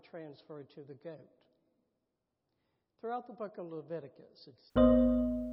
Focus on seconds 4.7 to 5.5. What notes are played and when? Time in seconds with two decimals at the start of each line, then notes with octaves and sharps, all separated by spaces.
4.76 A1 B3 C5 D#5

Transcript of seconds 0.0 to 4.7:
transferred to the goat. Throughout the book of Leviticus,